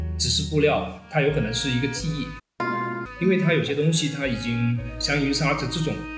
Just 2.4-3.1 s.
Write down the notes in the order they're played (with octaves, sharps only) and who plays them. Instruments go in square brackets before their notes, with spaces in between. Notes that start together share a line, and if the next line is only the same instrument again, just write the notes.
[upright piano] B2 G#3 C#4 E4 [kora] F4